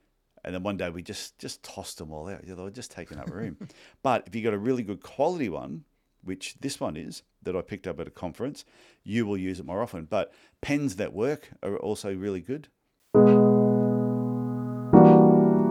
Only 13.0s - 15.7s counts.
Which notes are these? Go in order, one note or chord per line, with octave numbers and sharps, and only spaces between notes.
B2 G#3 B3
E3 G3 A#3 D4 F#4